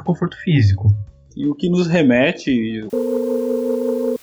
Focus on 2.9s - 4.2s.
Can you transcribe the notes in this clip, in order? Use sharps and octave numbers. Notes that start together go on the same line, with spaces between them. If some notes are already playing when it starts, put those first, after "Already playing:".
B3 A4 A#4 C5